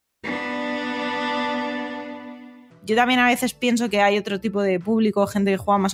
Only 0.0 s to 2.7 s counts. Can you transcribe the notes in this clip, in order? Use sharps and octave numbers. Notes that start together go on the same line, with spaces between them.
B3 D4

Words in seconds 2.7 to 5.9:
yo también a veces pienso que hay otro tipo de público, gente que juega más